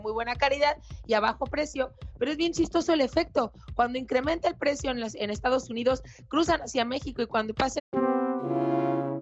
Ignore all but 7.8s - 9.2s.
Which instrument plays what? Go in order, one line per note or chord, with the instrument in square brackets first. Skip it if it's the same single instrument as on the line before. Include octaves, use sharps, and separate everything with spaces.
[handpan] B3 G4 [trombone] C4
[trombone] C#3 [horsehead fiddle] E4 [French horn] F4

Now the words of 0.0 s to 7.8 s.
muy buena calidad y a bajo precio, pero es bien chistoso el efecto. Cuando incrementa el precio en, las- en Estados Unidos, cruzan hacia México y cuando pasa